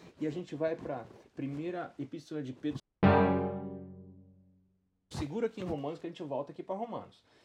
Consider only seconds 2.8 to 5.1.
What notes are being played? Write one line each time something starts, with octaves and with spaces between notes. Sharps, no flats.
F#2 C#3 G3